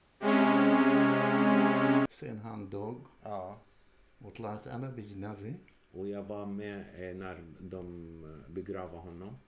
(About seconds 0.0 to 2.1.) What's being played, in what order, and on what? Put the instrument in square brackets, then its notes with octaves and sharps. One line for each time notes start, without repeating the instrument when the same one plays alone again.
[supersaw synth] C3 G#3 C#4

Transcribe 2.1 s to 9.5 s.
Sen han dog Ja. وطلعت أنا بجنازة Och jag var med eh, när de eh, begravde honom.